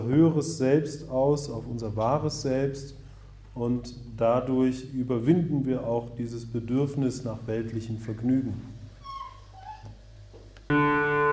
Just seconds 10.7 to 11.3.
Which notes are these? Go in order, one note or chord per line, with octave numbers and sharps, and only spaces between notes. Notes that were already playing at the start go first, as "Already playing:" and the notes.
Already playing: D3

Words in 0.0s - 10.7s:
höheres Selbst aus, auf unser wahres Selbst und dadurch überwinden wir auch dieses Bedürfnis nach weltlichen Vergnügen.